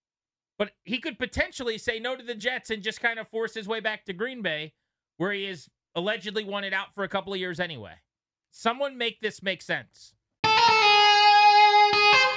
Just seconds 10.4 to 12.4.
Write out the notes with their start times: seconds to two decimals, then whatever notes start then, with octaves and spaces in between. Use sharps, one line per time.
10.44 A4
10.57 A#4
10.69 A4
10.82 G#4
11.93 G#4
12.13 C5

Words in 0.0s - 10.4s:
But he could potentially say no to the Jets and just kind of force his way back to Green Bay, where he is allegedly wanted out for a couple of years anyway. Someone make this make sense.